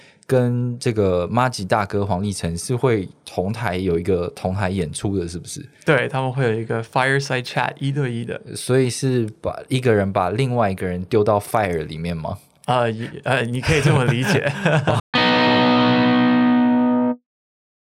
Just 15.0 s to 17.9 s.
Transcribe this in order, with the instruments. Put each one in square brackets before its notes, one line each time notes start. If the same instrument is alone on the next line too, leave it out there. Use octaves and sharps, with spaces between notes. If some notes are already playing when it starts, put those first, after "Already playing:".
[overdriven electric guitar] B3 D#4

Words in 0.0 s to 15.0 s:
跟这个马吉大哥黄立成是会同台有一个同台演出的，是不是？对他们会有一个 fireside chat 一对一的，所以是把一个人把另外一个人丢到 fire 里面吗？啊、也呃，你可以这么理解。